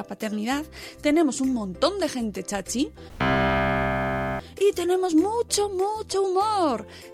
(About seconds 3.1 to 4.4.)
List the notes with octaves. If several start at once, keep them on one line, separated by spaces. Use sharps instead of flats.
C2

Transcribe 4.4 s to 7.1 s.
y tenemos mucho, mucho humor.